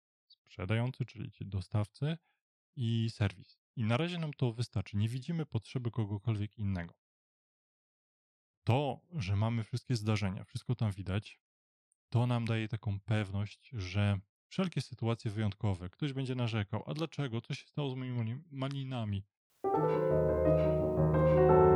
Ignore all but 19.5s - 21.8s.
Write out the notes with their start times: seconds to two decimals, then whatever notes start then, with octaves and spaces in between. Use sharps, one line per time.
19.64 G4
19.74 D#3 A4
19.83 B4
19.93 F#3 C5
20.10 D#2 D#5
20.28 D#2 C5
20.45 D#3 D#5
20.63 F#3
20.81 D#2
20.97 D#2
21.14 D#3 C5
21.32 F#3
21.37 F#4
21.49 F#2 A4